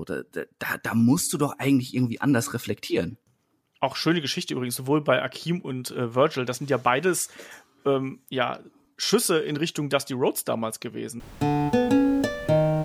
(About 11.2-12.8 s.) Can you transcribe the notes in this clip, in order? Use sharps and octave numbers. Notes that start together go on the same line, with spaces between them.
D3
B3
C#4
D5
D#3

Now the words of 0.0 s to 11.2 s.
Da, da, da musst du doch eigentlich irgendwie anders reflektieren. Auch schöne Geschichte übrigens, sowohl bei Akim und äh, Virgil. Das sind ja beides ähm, ja Schüsse in Richtung Dusty Rhodes damals gewesen.